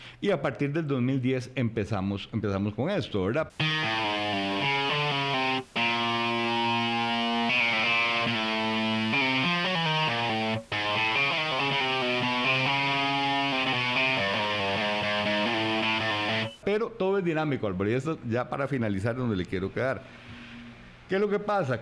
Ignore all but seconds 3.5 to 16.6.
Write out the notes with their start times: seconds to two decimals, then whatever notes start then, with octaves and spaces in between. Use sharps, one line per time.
3.60 D#3
3.83 A2
4.04 G#2
4.33 G2
4.62 C#3
4.90 D3
5.12 C#3
5.33 C3
5.76 A#2
7.49 B2
7.60 A#2
7.73 A2
7.84 A#2
8.27 A#2
8.35 A2
9.13 C#3
9.21 C3
9.43 F3
9.65 F#3
9.75 E3
9.86 D#3
10.08 A#2
10.29 A2
10.72 G#2
10.94 A2
11.15 C#3
11.30 E3
11.37 D#3
11.51 C3
11.58 C#3
11.71 C#3
11.80 C3
12.01 B2
12.23 B2
12.45 C3
12.66 C#3
13.52 C3
13.67 C3
13.74 B2
13.96 C3
14.17 G2
14.33 A2
14.39 G#2
14.60 G2
14.77 A2
14.81 G#2
15.03 G#2
15.25 G#2
15.46 A#2
15.54 A2
15.83 A2
16.00 A2
16.11 G#2
16.28 A2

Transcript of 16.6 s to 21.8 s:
Pero todo es dinámico, Álvaro, y esto ya para finalizar donde le quiero quedar. ¿Qué es lo que pasa?